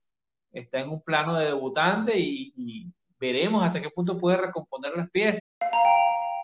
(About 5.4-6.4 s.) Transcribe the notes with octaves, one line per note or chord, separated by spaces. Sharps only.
F5
A#5
G5